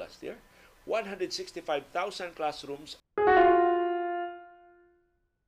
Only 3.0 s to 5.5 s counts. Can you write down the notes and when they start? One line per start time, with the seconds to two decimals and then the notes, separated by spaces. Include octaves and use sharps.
3.18 G#4
3.27 F#4
3.36 F4